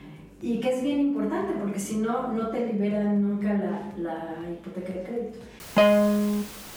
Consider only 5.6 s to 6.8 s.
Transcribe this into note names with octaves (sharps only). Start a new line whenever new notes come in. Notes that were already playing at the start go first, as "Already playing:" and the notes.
G#3 D#5